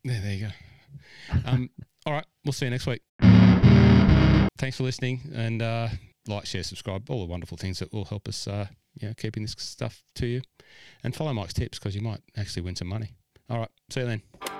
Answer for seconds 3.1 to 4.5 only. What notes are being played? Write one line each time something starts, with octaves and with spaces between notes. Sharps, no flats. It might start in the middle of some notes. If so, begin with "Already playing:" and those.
D#2 A2 F#3 B3
E2 A#2 C#3 G3
C2 G2 D#3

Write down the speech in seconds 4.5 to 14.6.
Thanks for listening and uh, like, share, subscribe. All the wonderful things that will help us. Uh, you know, keeping this stuff to you, and follow Mike's tips because you might actually win some money. All right. See you then.